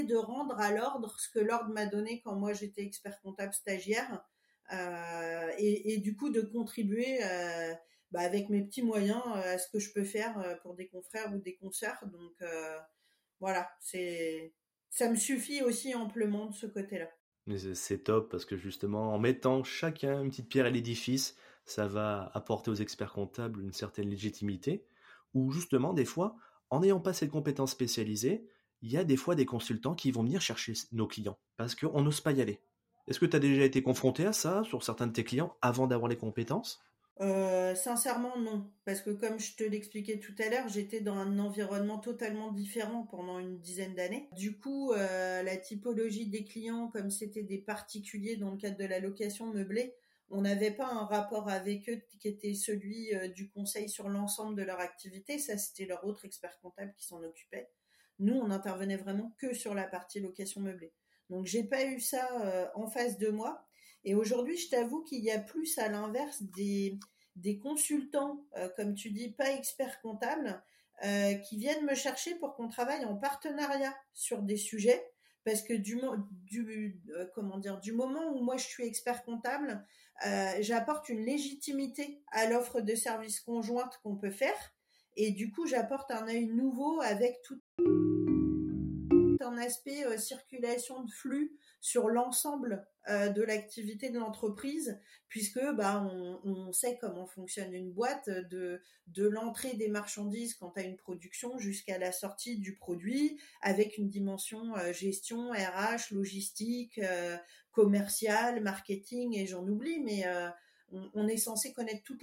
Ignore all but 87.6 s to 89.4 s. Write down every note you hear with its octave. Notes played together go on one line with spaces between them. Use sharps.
F4
A2 F3 D#4 G4
D#2 D#3 G3 C4 D#4
D2 D3 G3
A2 G3 D4 F4